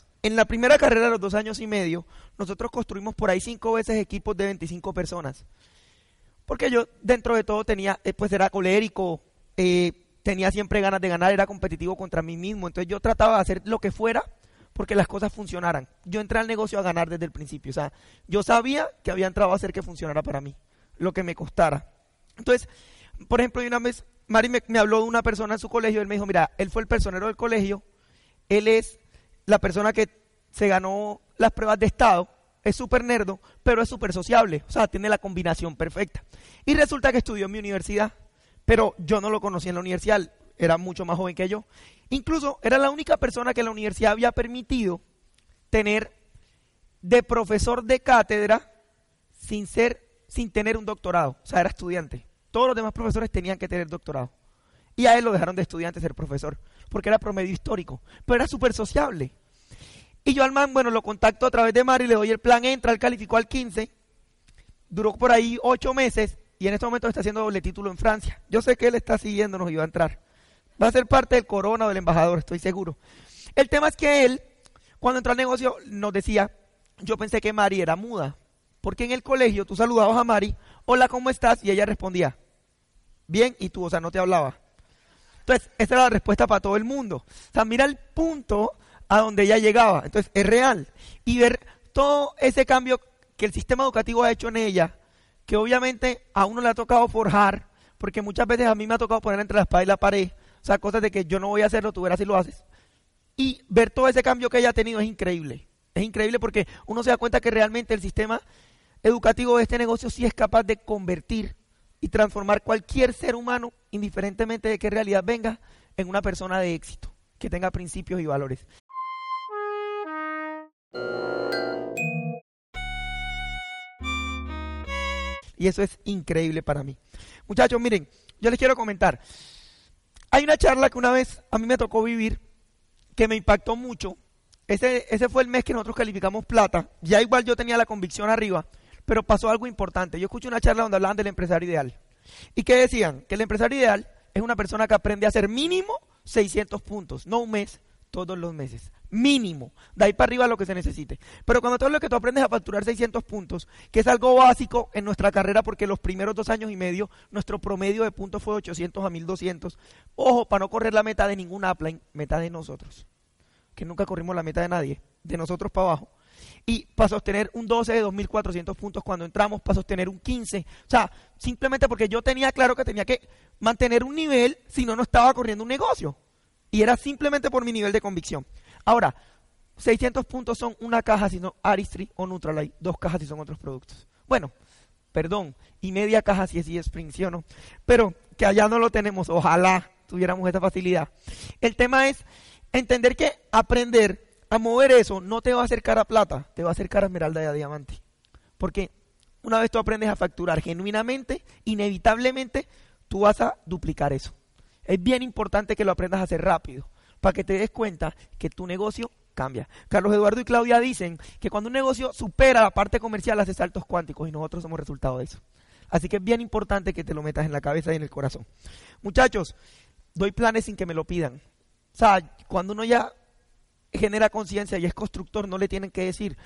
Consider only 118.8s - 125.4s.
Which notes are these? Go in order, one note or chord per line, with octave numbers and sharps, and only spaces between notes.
C6
G#4
D#4
A#1 B2 F6
E5 G6
D#3 E3 A#3 D#7
D1 F#5
D2 C4 D6
D#4
C2 C#5 B5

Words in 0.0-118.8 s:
En la primera carrera de los dos años y medio, nosotros construimos por ahí cinco veces equipos de 25 personas. Porque yo, dentro de todo, tenía, eh, pues era colérico, eh, tenía siempre ganas de ganar, era competitivo contra mí mismo. Entonces yo trataba de hacer lo que fuera porque las cosas funcionaran. Yo entré al negocio a ganar desde el principio. O sea, yo sabía que había entrado a hacer que funcionara para mí, lo que me costara. Entonces, por ejemplo, una vez Mari me, habló de una persona en su colegio, él me dijo, mira, él fue el personero del colegio, él es la persona que se ganó las pruebas de Estado es súper nerdo, pero es súper sociable. O sea, tiene la combinación perfecta. Y resulta que estudió en mi universidad, pero yo no lo conocí en la universidad, era mucho más joven que yo. Incluso era la única persona que la universidad había permitido tener de profesor de cátedra sin ser, sin tener un doctorado. O sea, era estudiante. Todos los demás profesores tenían que tener doctorado. Y a él lo dejaron de estudiante ser profesor, porque era promedio histórico, pero era súper sociable. Y yo al man, bueno, lo contacto a través de Mari, le doy el plan, entra, él calificó al 15, duró por ahí ocho meses y en este momento está haciendo doble título en Francia. Yo sé que él está siguiéndonos y va a entrar. Va a ser parte del corona o del embajador, estoy seguro. El tema es que él, cuando entró al negocio, nos decía, yo pensé que Mari era muda, porque en el colegio tú saludabas a Mari, hola, ¿cómo estás? Y ella respondía, bien, y tú, o sea, no te hablaba. Entonces, esa era la respuesta para todo el mundo. O sea, mira el punto a donde ella llegaba. Entonces, es real. Y ver todo ese cambio que el sistema educativo ha hecho en ella, que obviamente a uno le ha tocado forjar, porque muchas veces a mí me ha tocado poner entre la espada y la pared, o sea, cosas de que yo no voy a hacerlo, tú verás si lo haces. Y ver todo ese cambio que ella ha tenido es increíble. Es increíble porque uno se da cuenta que realmente el sistema educativo de este negocio sí es capaz de convertir y transformar cualquier ser humano, indiferentemente de qué realidad venga, en una persona de éxito, que tenga principios y valores.